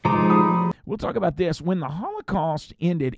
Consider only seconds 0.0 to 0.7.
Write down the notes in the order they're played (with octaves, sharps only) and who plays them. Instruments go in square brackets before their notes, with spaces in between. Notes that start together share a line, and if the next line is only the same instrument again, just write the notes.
[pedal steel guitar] F3 G#3 D#4 [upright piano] A#5 D6
[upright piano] B5 D#6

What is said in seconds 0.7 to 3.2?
we'll talk about this. When the Holocaust ended